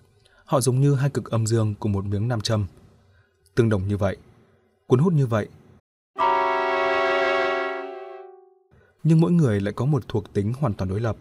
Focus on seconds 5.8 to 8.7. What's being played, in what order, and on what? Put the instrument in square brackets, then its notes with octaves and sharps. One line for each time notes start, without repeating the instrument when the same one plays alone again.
[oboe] C#4 [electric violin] F#4 G4 [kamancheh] C#5 E5 [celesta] A#5 B5 D6